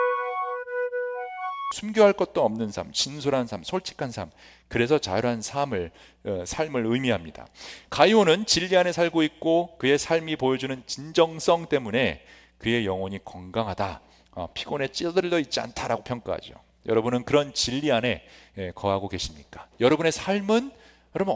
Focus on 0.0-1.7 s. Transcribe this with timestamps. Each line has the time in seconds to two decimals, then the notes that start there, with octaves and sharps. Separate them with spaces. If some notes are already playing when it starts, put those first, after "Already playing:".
Already playing: B4 C#6
0.18 F#5
0.42 B4
0.66 B4
0.90 B4
1.15 F#5
1.38 C#6